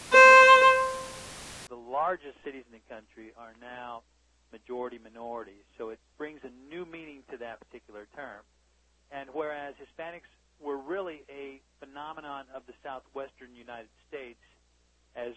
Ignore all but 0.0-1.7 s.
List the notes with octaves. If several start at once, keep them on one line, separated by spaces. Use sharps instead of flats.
C5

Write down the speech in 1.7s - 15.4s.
the largest cities in the country are now majority minorities. So it brings a new meaning to that particular term. And whereas Hispanics were really a phenomenon of the southwestern United States as